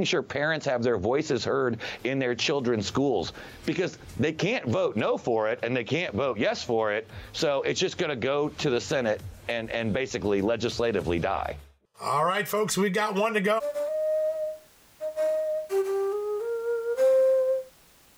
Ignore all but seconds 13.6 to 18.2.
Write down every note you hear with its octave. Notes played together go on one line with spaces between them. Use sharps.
D5
D5
D#5
D#5
D#5
G4
G4
G#4
A#4
C5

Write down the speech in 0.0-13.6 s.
sure parents have their voices heard in their children's schools because they can't vote no for it and they can't vote yes for it. So it's just going to go to the Senate and, and basically legislatively die. All right, folks, we got one to go,